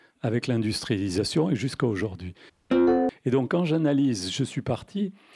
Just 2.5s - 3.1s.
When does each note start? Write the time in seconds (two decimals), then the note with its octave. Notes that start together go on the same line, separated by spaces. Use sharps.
2.71 C4 F4
2.87 A4 C5 F#5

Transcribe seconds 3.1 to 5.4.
Et donc quand j'analyse, je suis parti